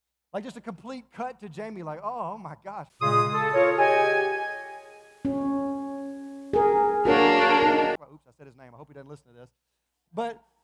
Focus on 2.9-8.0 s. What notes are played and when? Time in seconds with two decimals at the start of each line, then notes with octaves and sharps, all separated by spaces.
3.02 A#2 C#3 G#3 G#4 C6 D#6
3.33 A4
3.54 F4 A4 A#4 C#5
3.78 G4 G#4 D#5 G#5
5.25 C#4
6.53 G#4 A#4
7.05 A#3 D4 F#4 A#4 C#5
7.63 D#4